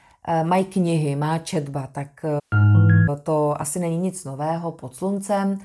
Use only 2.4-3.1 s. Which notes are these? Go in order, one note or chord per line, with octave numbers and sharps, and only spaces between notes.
G#2 F6
E3
G#6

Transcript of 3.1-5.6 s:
to asi není nic nového pod sluncem.